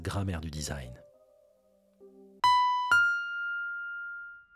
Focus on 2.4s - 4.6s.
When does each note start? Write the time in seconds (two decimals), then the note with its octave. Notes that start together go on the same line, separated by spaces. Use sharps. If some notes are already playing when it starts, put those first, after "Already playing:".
2.44 B5
2.92 F6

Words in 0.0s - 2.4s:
grammaire du design.